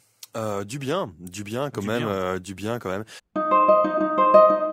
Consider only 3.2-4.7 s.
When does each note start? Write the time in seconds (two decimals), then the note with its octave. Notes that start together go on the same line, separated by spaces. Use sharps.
3.36 D#4
3.51 C5
3.68 D#5
3.84 D#4
4.00 D#4
4.18 C5
4.34 D#5
4.50 D#4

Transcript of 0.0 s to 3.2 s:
Euh, du bien, du bien quand Du même, bien. euh, du bien quand même.